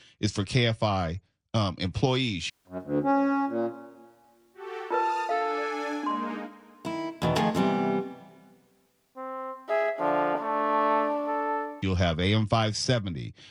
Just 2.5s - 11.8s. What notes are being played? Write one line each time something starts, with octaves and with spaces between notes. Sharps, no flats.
F#2
D2
C#4
A#2
F#4 G4 A4
F4 A#4 B4 A5 D#6 F6
D4 A4 F5 G#5
G#3 A#3 D4 D#4 C6
D#3 E4
E2 B2 D#3
D#3 F3 A3 G#4 D#5
C3 E3 G3 B3
C4
G#4 E5
D3 F3
A3 D4
A4